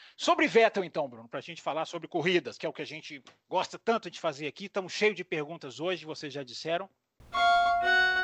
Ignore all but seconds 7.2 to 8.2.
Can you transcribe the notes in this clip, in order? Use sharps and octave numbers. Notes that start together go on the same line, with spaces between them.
F5 C#6
F#4 F#5